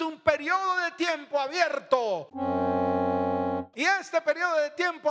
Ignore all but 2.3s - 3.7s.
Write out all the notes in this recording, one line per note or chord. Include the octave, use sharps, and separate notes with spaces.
F#2 C4 C#4